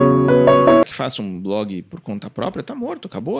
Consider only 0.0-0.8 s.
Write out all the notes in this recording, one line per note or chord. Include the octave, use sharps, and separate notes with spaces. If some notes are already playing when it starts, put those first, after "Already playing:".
Already playing: E2 C#3 F#3 C#5
B4
C#5
E4 C#5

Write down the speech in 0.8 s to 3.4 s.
que faça um blog por conta própria tá morto, acabou.